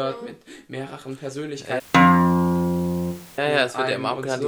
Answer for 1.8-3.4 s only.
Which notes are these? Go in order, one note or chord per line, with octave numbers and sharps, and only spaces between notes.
F2